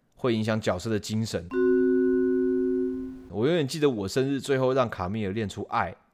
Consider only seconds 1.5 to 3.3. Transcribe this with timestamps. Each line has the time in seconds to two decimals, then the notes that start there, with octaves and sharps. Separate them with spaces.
1.51 C4 F#4